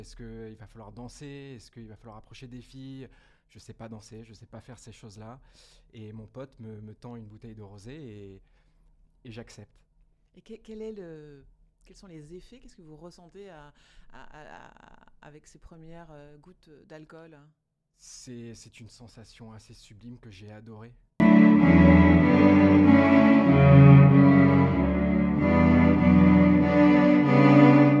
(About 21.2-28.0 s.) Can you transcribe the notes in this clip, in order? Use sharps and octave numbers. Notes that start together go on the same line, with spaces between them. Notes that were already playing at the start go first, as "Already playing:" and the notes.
Already playing: D3 F#3 A3 E4
E2 D3 F#3 C#4 E4
F#2 D3 G3 B3
D3 A3 C#4 E4
E2 C#3 F#3
F#2 C#3 G3 C#4 E4
D2 D3 F#3
E2 B2 G3 B3 D4
E2 B2 F#3 B3 D4
D3 F#3 B3 D4
C#3 G3 B3 D4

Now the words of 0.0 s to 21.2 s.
Est-ce qu'il va falloir danser? Est-ce qu'il va falloir approcher des filles? Je ne sais pas danser, je ne sais pas faire ces choses-là. Et mon pote me, tend une bouteille de rosé et, et j'accepte. Et quel est le quels sont les effets? Qu'est-ce que vous ressentez avec ces premières euh, gouttes d'alcool? C'est une sensation assez sublime que j'ai adorée.